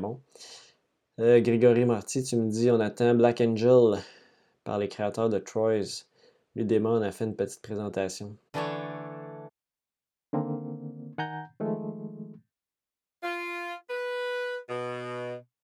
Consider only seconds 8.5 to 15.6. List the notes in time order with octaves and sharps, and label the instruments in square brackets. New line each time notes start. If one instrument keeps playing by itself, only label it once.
[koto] D3 E3 A3 D4 A4 C#5
[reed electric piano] D3 D#3 A#3 C4 D4
D#3 F#5 G#5 A#5 G6
D#3 F3 G#3 A3
[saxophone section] F4
B4
B2